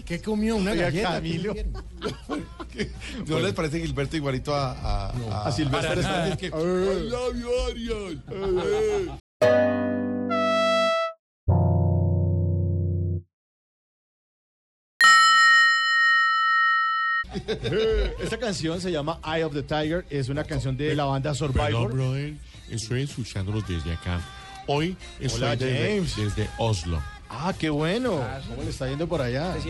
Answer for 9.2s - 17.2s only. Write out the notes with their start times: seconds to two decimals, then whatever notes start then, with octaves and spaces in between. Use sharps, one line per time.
9.42 G2 B3 C#4 D#5
10.31 E5
11.48 F#2 B2 D#3 F3
15.01 E6 A#6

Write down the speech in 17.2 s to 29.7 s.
Esta canción se llama Eye of the Tiger. Es una canción de la banda Perdón, Survivor. brother, estoy escuchándolos desde acá. Hoy estoy Hola, desde, James. desde Oslo. Ah, qué bueno. ¿Cómo le está yendo por allá?